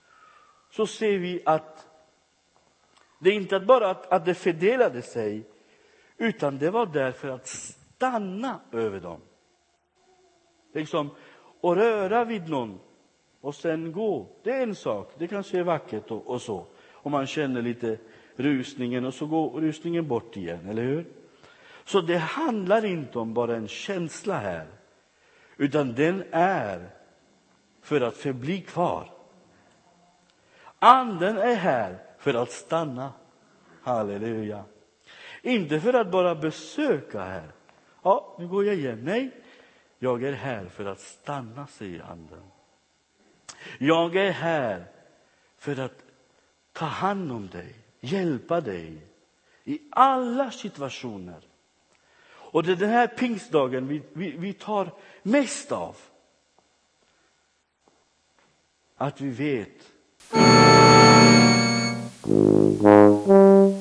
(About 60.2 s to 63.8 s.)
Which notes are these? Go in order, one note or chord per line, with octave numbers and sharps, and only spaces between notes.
D#2 B2 F#3 G3 A#3 A4 C#7
G#1
G#2
G3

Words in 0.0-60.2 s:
så ser vi att det inte bara att, att det fördelade sig, utan det var därför att stanna över dem. Liksom, att röra vid någon och sen gå, det är en sak. Det kanske är vackert och, och så. Om man känner lite rusningen och så går rusningen bort igen, eller hur? Så det handlar inte om bara en känsla här, utan den är för att förbli kvar. Anden är här för att stanna. Halleluja. Inte för att bara besöka här. Ja, nu går jag igen. Nej, jag är här för att stanna, säger Anden. Jag är här för att ta hand om dig, hjälpa dig i alla situationer. Och det är den här pingstdagen vi, vi, vi tar mest av. Att vi vet